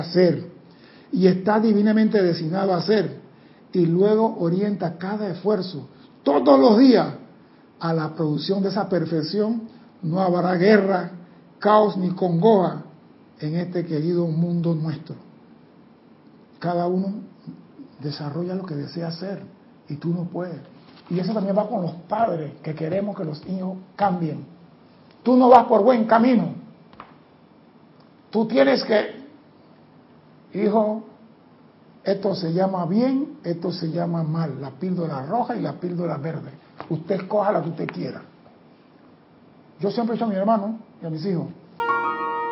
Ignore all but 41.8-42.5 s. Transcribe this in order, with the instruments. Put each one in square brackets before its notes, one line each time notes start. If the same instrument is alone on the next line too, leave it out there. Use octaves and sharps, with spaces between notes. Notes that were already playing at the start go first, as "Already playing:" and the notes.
Already playing: [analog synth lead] A#4 [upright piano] A#5
[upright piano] C#6
D#6